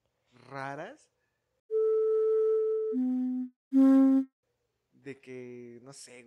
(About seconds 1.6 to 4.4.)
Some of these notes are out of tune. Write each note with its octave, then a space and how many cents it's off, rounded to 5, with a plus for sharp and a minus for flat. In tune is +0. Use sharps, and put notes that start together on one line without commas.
A4 -5
B3 +45
C4 +40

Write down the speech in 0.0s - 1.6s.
raras.